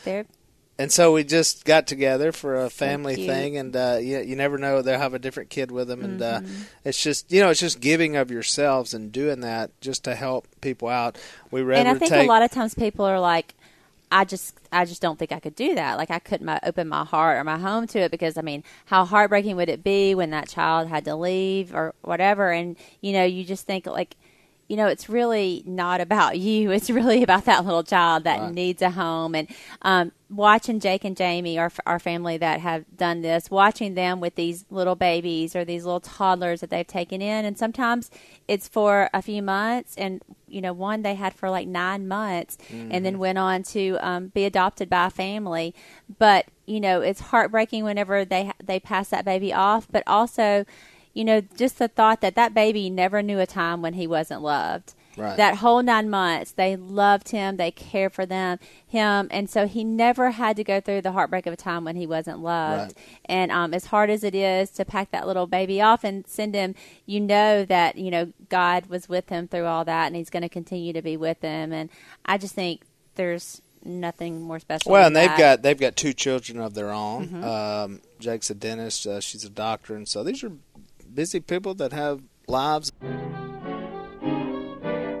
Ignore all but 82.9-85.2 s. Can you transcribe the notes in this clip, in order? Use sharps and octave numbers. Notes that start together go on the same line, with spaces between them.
C#3 E3 G#3 B3 G4
G4
F3 A3 C#4 F#4
G4
D3 G3 C4 D#4 G#4
C#5
E3 G3 A#3 D4 B4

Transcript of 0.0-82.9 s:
they're and so we just got together for a family thing, and uh, you, you never know they'll have a different kid with them, and uh, Mm-hmm. it's just you know it's just giving of yourselves and doing that just to help people out. We and I think take a lot of times people are like, I just, I just don't think I could do that. Like I couldn't my, open my heart or my home to it because I mean, how heartbreaking would it be when that child had to leave or whatever? And you know, you just think like, you know, it's really not about you. It's really about that little child that Right. needs a home. And um, watching Jake and Jamie, our our family that have done this, watching them with these little babies or these little toddlers that they've taken in, and sometimes it's for a few months, and you know, one they had for like nine months, and then went on to um, be adopted by a family. But you know, it's heartbreaking whenever they they pass that baby off, but also you know, just the thought that that baby never knew a time when he wasn't loved. Right. That whole nine months, they loved him, they cared for them, him, and so he never had to go through the heartbreak of a time when he wasn't loved. Right. And um, as hard as it is to pack that little baby off and send him, you know that you know God was with him through all that, and He's going to continue to be with him. And I just think there's nothing more special. Well, and they've that. got they've got two children of their own. Mm-hmm. Um, Jake's a dentist. Uh, she's a doctor, and so these are busy people that have lives.